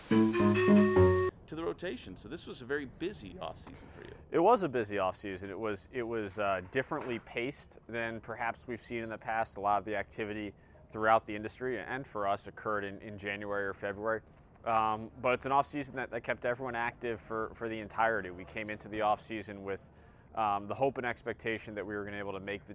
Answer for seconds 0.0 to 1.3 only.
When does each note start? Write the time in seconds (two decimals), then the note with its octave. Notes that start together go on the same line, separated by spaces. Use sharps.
0.11 A2 A3 E4
0.33 F4
0.40 G#2 G#3
0.54 F#4
0.68 G#2 G#3
0.76 F#4
0.96 F#2 F#3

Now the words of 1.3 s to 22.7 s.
to the rotation. So this was a very busy offseason for you. It was a busy offseason. It was it was uh, differently paced than perhaps we've seen in the past. A lot of the activity throughout the industry and for us occurred in, in January or February. Um, but it's an offseason that, that kept everyone active for, for the entirety. We came into the offseason with um, the hope and expectation that we were going to be able to make the